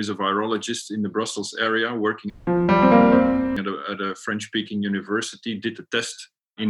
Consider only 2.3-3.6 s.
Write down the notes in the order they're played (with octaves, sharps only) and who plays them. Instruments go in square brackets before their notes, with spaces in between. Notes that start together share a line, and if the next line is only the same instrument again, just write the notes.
[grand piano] F3
G3
C4
A#3
C4